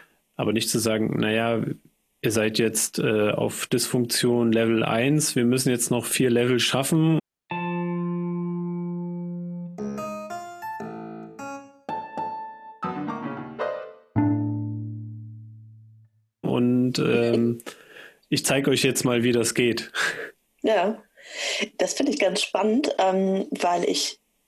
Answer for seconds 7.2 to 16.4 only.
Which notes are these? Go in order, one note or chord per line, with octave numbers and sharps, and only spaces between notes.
F3 A5
C#2
D#4
F4
A5
A1
C#4
A5
A5
F#2 B3 A5 D#6 E6
D3
A2 A#3 A#5 C#6 D6
A#2 C#3 C#4
D#2
A4 B4 C5 D5 D#5 F5
A2 D4